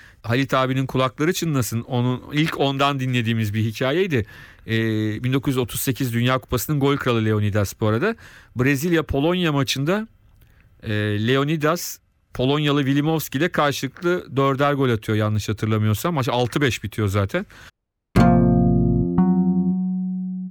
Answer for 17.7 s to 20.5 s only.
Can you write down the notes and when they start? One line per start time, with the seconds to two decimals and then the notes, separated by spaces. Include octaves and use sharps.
18.16 A1 F2 C3 F3 A#3
19.18 F#3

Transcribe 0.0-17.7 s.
Halit abinin kulakları çınlasın. Onun ilk ondan dinlediğimiz bir hikayeydi. Ee, 1938 Dünya Kupası'nın gol kralı Leonidas bu arada. Brezilya Polonya maçında e, Leonidas Polonyalı Wilimowski ile karşılıklı dörder gol atıyor yanlış hatırlamıyorsam. Maç 6-5 bitiyor zaten.